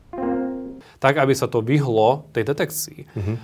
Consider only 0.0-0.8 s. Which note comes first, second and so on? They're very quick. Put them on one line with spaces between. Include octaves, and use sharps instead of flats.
F4 C4 A#3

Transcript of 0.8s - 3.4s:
tak, aby sa to vyhlo tej detekcii. Uh-huh.